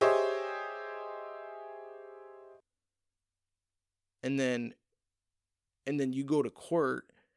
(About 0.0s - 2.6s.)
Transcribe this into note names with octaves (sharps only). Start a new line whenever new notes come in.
G4 G#4 C5 C#5 D#5 E5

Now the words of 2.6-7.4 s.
And then and then you go to court